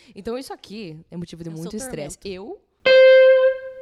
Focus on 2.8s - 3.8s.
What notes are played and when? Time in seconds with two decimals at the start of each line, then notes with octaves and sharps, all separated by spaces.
2.86 C5